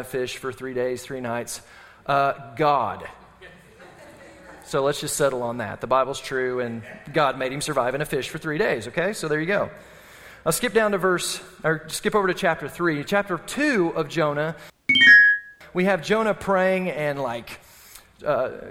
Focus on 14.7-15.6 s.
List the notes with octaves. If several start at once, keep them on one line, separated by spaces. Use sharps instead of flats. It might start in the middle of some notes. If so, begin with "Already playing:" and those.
C#7
G7
A#6
G#6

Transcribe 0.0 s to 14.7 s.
fish for three days, three nights? Uh, God. So let's just settle on that. The Bible's true, and God made him survive in a fish for three days, okay? So there you go. I'll skip down to verse, or skip over to chapter 3. Chapter 2 of Jonah,